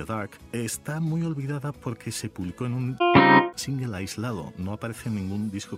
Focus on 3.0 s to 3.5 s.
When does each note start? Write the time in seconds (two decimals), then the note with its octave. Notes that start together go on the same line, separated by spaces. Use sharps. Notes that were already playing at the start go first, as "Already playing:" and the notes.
Already playing: F4
3.15 C#3 G3 C4 D#4